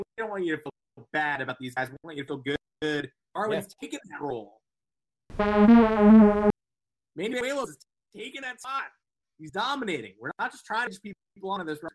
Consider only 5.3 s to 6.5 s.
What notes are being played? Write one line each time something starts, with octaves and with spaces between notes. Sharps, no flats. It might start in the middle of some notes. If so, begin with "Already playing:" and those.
G#3
A#3
A3
G#3
A3
G#3